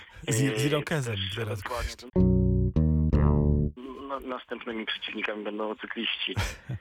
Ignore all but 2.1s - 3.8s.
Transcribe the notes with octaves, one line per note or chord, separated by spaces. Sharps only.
B1 F#2 F#3
D#2
D#1 G#1 D2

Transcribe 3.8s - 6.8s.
następnymi przeciwnikami będą cykliści.